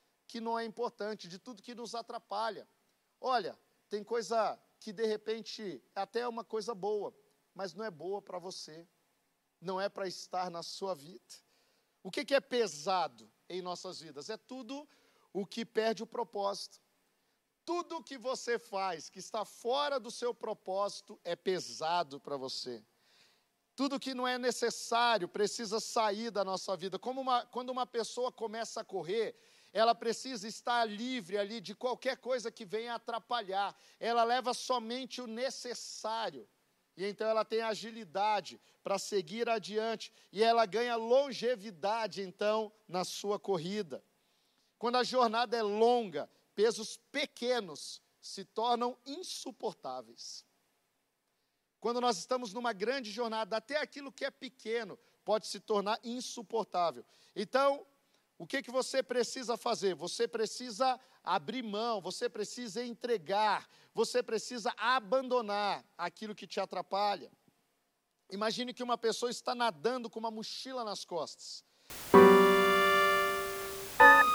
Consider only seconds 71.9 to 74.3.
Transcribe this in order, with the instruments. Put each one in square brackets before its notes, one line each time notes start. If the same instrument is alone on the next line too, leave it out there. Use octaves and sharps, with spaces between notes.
[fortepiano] F#3 G3 B3 [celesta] G4 C#6 [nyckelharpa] D5 F5
[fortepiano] C#4 B4 [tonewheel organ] A5 [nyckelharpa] D#6